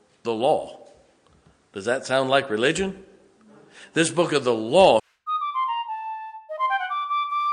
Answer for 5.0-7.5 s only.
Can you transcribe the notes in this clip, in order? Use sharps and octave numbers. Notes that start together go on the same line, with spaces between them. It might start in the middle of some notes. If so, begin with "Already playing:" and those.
D#6
D6
C6
A#5
A5
D#5
C6
G5
F#5
D6
D6
D6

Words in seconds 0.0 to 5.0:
The law. Does that sound like religion? This book of the law